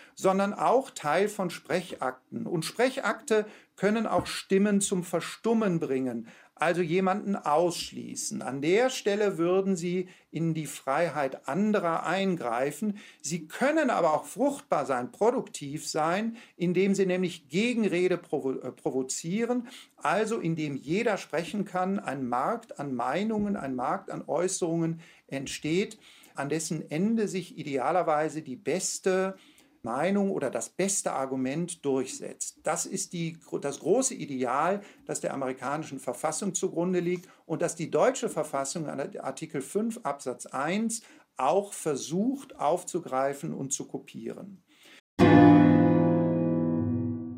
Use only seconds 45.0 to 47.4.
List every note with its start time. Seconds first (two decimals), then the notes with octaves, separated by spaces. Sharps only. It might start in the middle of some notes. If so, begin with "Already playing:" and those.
45.19 G#2 B2 E3 B3 D4 F4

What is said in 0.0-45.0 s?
sondern auch Teil von Sprechakten. Und Sprechakte können auch Stimmen zum Verstummen bringen, also jemanden ausschließen. An der Stelle würden sie in die Freiheit anderer eingreifen. Sie können aber auch fruchtbar sein, produktiv sein, indem sie nämlich Gegenrede provo äh, provozieren, also indem jeder sprechen kann, ein Markt an Meinungen, ein Markt an Äußerungen entsteht, an dessen Ende sich idealerweise die beste Meinung oder das beste Argument durchsetzt. Das ist die, das große Ideal, das der amerikanischen Verfassung zugrunde liegt und das die deutsche Verfassung Artikel 5 Absatz 1 auch versucht aufzugreifen und zu kopieren.